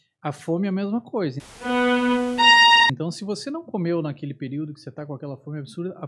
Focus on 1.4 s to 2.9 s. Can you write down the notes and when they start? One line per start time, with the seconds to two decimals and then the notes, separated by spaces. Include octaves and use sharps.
1.64 B3
2.40 A#5